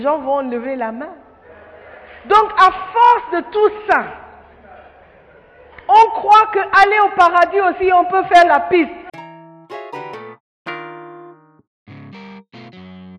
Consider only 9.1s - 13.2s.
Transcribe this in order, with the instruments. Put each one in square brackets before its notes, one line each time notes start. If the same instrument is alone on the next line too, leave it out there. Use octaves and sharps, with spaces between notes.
[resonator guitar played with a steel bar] E3 A#5
F4 F#4 G#4 C#5 E5 F5
D3 E3 F#4 G4 B4 A#5
A#2 A3 B3 A4
[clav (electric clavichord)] D#3 D4 A#4 [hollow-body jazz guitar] F4
[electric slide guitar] G#2 C#3
G3 A#4
B2 A3 F4
F#2 F#3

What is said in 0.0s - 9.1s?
gens vont lever la main. Donc, à force de tout ça, on croit que aller au paradis aussi, on peut faire la piste.